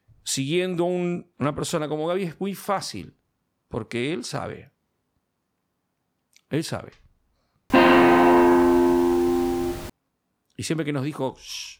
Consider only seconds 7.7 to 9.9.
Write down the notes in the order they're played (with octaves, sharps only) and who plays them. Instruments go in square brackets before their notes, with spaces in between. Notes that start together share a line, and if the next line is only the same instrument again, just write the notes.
[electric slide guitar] C4 D4 F4 D#5 A#5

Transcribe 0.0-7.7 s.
siguiendo una persona como Gaby es muy fácil, porque él sabe. Él sabe.